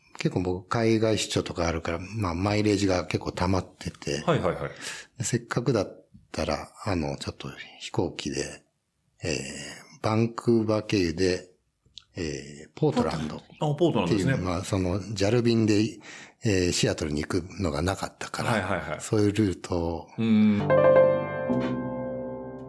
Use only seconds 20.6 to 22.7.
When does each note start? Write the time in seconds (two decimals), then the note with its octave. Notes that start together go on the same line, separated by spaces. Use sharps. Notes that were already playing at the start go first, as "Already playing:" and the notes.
Already playing: G2 D3
20.70 C5
20.77 D5
20.84 C5
20.96 C5
21.49 C2 B2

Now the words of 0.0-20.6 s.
結構僕、海外出張とかあるから、まあ、マイレージが結構溜まってて、はいはいはい。せっかくだったら、あの、ちょっと飛行機で、えー、バンクーバー経由で、ええー、ポートランドっあ、ポートなんていう、ですね。まあ、その、ジャル便で、えーシアトルに行くのがなかったから、はいはいはいそういうルート。